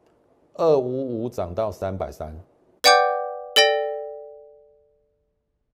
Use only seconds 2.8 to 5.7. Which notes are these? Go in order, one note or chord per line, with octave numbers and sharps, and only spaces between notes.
B4 D5 F#5 G5 D6 G6
A4 D5 G5 A#6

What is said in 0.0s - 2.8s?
二五五涨到三百三，